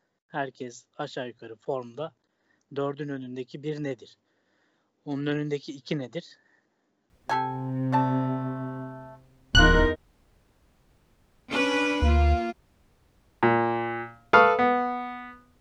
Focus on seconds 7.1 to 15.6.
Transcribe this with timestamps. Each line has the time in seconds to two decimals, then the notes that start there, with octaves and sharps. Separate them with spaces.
7.29 C3 G4 A4 G#5
7.92 A3 D5 A5
9.55 D1 E2 D#3 A#3 D#4 F4 A#4 F#6
11.51 C#4 D4 B4
12.02 D2 A#3 F4
13.43 A#2
14.33 A4 B4 F5 C#6 D#6
14.59 B3